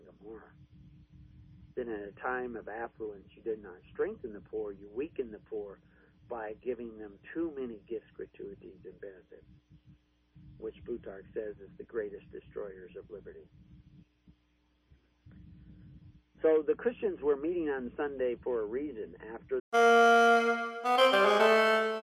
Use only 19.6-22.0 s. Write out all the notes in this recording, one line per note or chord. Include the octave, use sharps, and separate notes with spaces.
A#3
B3
C4
G3
G#3
A3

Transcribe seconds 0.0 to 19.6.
and Gomorrah. Then, at a time of affluence, you did not strengthen the poor. You weaken the poor by giving them too many gifts, gratuities, and benefits, which Plutarch says is the greatest destroyers of liberty. So the Christians were meeting on Sunday for a reason after